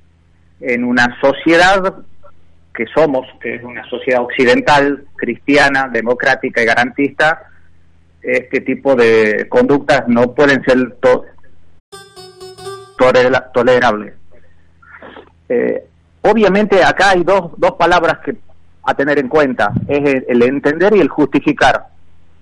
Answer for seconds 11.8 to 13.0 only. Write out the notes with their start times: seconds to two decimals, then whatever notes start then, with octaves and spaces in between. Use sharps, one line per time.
11.93 G4
12.17 F#4
12.41 F#4
12.58 F#4
12.65 G4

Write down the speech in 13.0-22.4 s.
tolerables. Eh, obviamente acá hay dos, dos palabras que a tener en cuenta, es el, el entender y el justificar